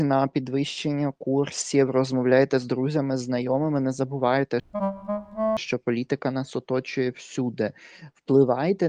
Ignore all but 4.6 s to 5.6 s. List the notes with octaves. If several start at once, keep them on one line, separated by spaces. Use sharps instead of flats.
G#3
G3
G#3
A3